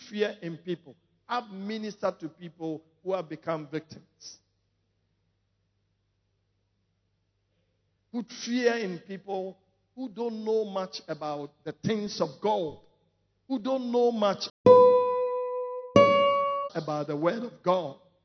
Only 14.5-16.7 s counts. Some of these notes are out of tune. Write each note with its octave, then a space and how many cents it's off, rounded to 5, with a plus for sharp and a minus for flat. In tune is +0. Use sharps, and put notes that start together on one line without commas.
B4 +15
C#5 +25